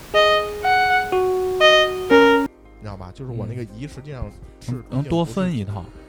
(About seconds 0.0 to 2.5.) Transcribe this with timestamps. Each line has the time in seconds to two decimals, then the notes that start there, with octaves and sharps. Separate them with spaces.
0.14 G#4 D#5
0.64 F#5
1.12 F#4
1.61 D#5
2.10 C#4 A#4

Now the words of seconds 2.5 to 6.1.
你知道吧？就是我那个姨实际上是能能多分，一套。